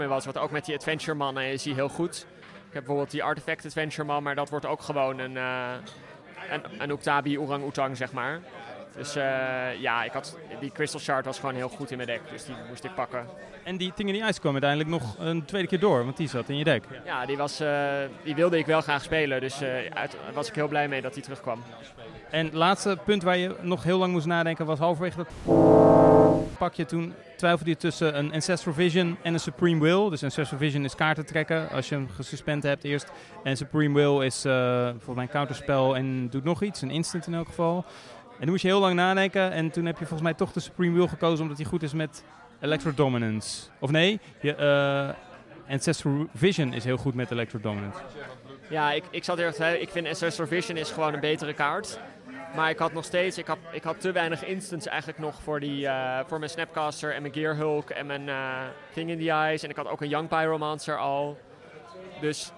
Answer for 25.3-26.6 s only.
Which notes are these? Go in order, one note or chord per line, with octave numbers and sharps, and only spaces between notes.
A2 D3 E3 A3 C4 D#4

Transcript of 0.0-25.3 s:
mee was. Want ook met die Adventure Man is hij heel goed. Ik heb bijvoorbeeld die Artifact Adventure Man, maar dat wordt ook gewoon een, eh een, een Uktabi Orang Utang, zeg maar. Dus eh, ja, ik had, die Crystal Shard was gewoon heel goed in mijn deck. Dus die moest ik pakken. En die Thing in the Ice kwam uiteindelijk nog een tweede keer door, want die zat in je deck. Ja, die, was, eh, die wilde ik wel graag spelen. Dus eh uit, was ik heel blij mee dat die terugkwam. En het laatste punt waar je nog heel lang moest nadenken was halverwege dat